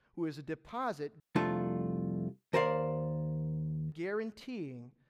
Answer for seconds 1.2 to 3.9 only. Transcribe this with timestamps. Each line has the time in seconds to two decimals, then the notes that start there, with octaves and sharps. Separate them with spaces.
1.35 C2 F2 A3 D4 F4 A5
2.53 D#2 A#4 C5 D5 F5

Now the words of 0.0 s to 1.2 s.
who is a deposit